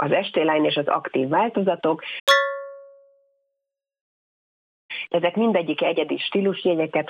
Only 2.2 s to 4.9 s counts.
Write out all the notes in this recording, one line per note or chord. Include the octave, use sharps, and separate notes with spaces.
C#5 C#6 F6 A6 B6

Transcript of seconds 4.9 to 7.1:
Ezek mindegyik egyedi stílusjegyeket